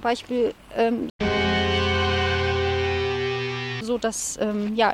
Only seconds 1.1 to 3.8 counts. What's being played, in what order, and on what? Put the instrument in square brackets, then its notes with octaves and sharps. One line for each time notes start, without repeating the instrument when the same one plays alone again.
[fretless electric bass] F2 G#3 [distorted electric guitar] B2 F#4 [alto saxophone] G4 [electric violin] C5 F#5